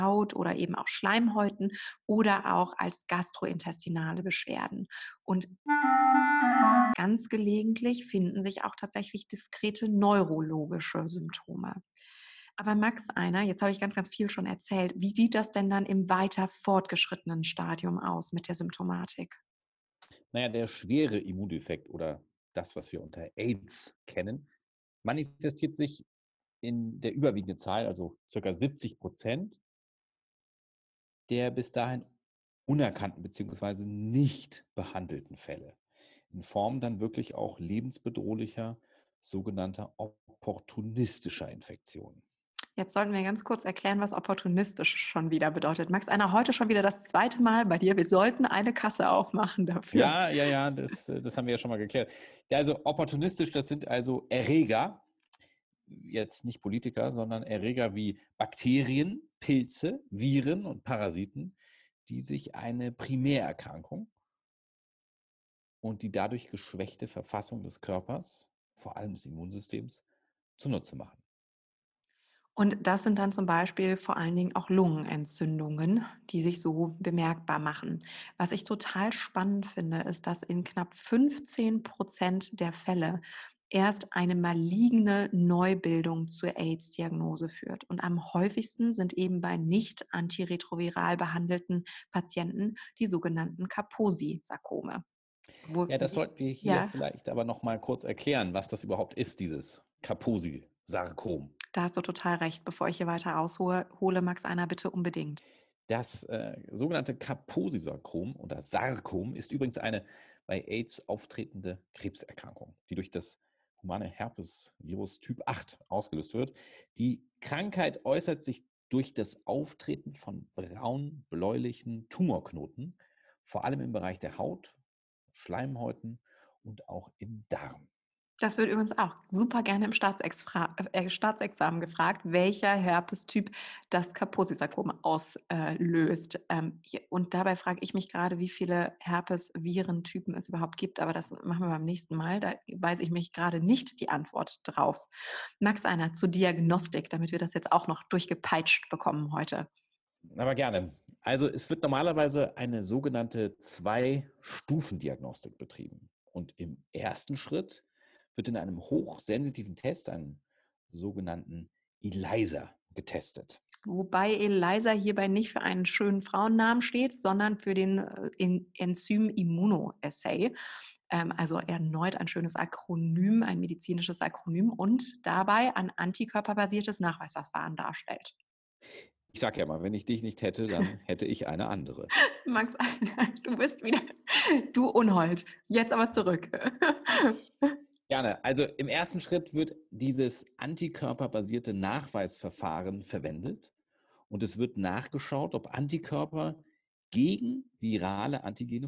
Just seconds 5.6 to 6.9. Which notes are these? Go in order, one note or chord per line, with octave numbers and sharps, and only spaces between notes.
D4
C4
D4
B3
C4
A3
B3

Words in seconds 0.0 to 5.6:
Haut oder eben auch Schleimhäuten oder auch als gastrointestinale Beschwerden. Und